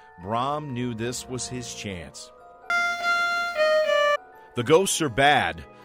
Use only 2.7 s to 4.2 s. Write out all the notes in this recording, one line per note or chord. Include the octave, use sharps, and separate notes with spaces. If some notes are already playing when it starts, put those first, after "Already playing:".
Already playing: F5
F5
D#5
D5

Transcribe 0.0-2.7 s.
Brom knew this was his chance.